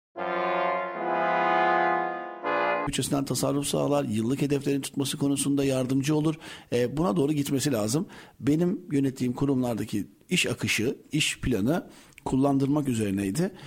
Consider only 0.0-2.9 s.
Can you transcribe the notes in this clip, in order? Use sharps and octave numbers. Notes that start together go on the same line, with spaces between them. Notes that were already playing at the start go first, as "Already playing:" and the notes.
F#2 F3 F#3 F4
F3 G#3 B3 E4 F4
A#1 D4 F4 G#4 B4